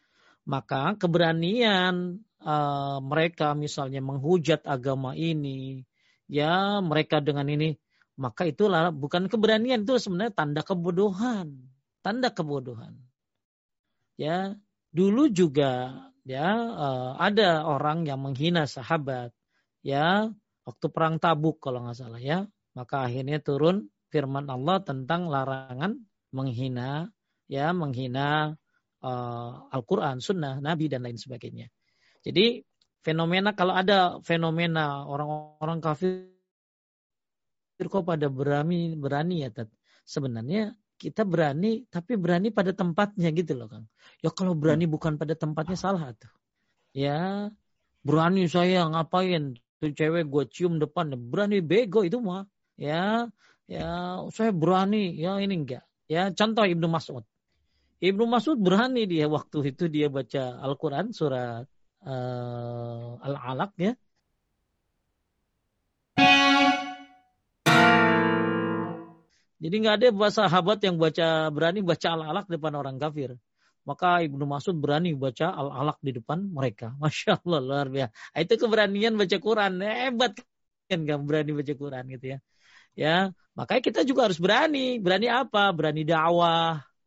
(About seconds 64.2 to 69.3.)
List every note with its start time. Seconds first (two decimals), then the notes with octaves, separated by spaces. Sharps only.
66.18 C#4 F#5
67.66 A2 E3 F3 A#3